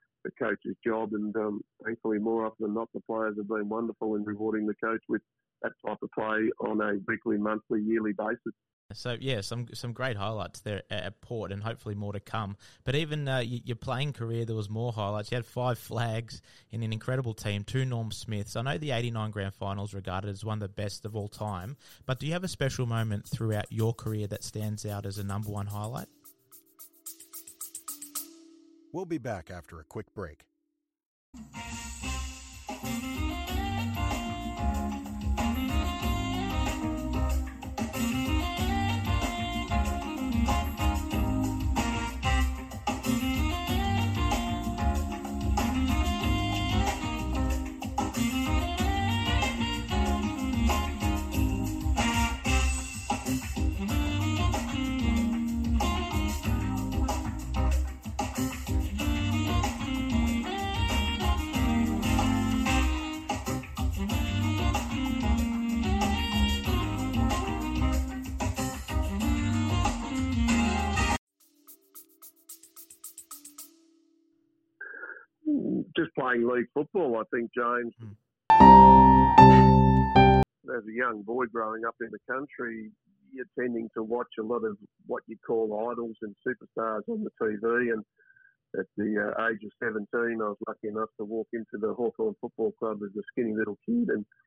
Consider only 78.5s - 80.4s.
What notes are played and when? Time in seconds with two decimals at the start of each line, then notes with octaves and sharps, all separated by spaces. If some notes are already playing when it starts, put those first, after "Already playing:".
Already playing: G5 A5
78.60 C2 C3 G3 C4 A#5
79.38 C2 C3 G3 C4 A5
80.15 C2 C3 G3 C4 G5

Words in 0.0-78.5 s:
the coach's job. And um, thankfully, more often than not, the players have been wonderful in rewarding the coach with that type of play on a weekly, monthly, yearly basis. So yeah, some some great highlights there at Port, and hopefully more to come. But even uh, your playing career, there was more highlights. You had five flags in an incredible team, two Norm Smiths. I know the '89 Grand Finals regarded as one of the best of all time. But do you have a special moment throughout your career that stands out as a number one highlight? We'll be back after a quick break. Playing league football, I think, James, mm.